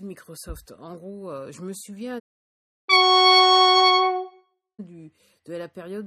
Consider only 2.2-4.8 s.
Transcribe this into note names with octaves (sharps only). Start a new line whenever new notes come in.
F#4 C#6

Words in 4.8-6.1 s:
du, de la période